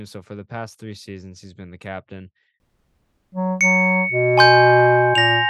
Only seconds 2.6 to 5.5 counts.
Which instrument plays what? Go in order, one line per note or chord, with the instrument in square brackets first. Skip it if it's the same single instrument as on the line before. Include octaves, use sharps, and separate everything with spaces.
[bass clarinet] F#3
[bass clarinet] F#3 [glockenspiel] C#7
[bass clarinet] B2
[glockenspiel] G#5 C6 G6
[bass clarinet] A#2 [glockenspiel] A#6 F7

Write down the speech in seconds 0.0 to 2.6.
So for the past three seasons, he's been the captain.